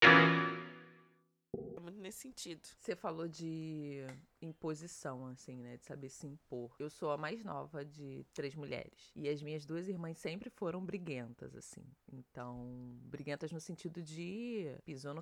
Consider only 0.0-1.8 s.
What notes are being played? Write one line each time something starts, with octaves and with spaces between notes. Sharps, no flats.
E3 B3 C#4 F4 F#4 A#4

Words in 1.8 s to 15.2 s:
muito nesse sentido. Você falou de imposição, assim, né? De saber se impor. Eu sou a mais nova de três mulheres. E as minhas duas irmãs sempre foram briguentas, assim. Então, briguentas no sentido de pisou no